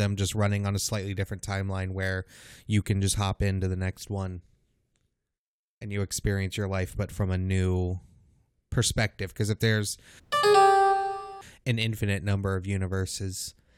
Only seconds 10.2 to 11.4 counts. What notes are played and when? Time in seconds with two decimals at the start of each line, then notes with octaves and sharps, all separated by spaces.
10.32 D5
10.43 G#4
10.54 G4